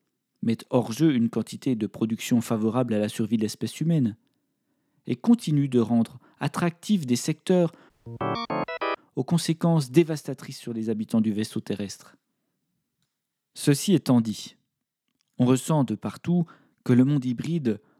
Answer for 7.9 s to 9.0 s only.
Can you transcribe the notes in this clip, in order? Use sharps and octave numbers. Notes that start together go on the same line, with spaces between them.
A#2
A#2 D3 F#3 C#4 E4 G4
A#3 C#6 D6
D3 F3 A3 C4 D#4 C#5
B4 E5
E4 G4 G#4 B4 D5 D#5